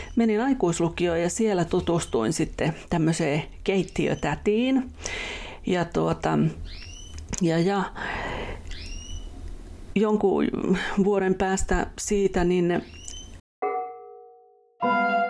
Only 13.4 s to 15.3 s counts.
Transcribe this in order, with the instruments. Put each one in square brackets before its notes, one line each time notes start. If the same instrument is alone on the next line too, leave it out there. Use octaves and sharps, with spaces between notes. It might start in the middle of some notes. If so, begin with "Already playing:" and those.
[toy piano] G#4 A#4 F#5
[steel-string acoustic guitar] G3 G#3 B3 [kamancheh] F5 [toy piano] B5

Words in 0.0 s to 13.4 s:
menin aikuislukioon ja siellä tutustuin sitten tämmöiseen keittiötätiin. Ja tuota, ja, ja jonkun vuoden päästä siitä, niin